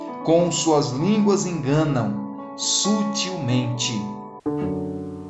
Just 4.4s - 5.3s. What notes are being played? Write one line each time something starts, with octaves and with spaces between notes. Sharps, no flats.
D3
F#2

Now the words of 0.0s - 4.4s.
com suas línguas enganam sutilmente.